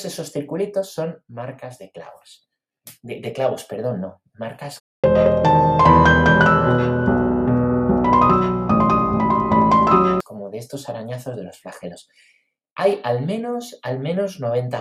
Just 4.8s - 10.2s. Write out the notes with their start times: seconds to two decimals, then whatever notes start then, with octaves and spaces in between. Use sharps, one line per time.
5.04 E1 C5
5.15 D#5
5.26 C5
5.44 D#3 A5
5.79 C6
5.85 E2 B5
6.05 G6
6.26 E1 G6
6.41 F#6
6.46 E6
6.67 B2
7.07 B1
7.47 B2
7.89 B1
8.04 B5
8.13 C6
8.21 D#6
8.29 F#3 E6
8.69 A1 D#6
8.80 C6
8.90 D#6
9.11 A1
9.20 B5
9.30 C6
9.51 A1 B5
9.71 C6
9.87 E6
9.91 F#3 D#6